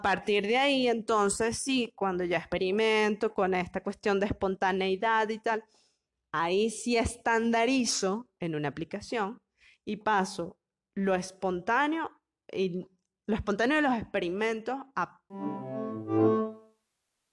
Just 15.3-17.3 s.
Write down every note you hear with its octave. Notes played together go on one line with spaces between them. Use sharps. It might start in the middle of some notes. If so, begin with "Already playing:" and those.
Already playing: G3
C3 A3 D4
C3 C4
A3
A2
A2
G4
A3 C4 F4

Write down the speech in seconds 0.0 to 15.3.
partir de ahí, entonces sí, cuando ya experimento con esta cuestión de espontaneidad y tal, ahí sí estandarizo en una aplicación y paso lo espontáneo y lo espontáneo de los experimentos a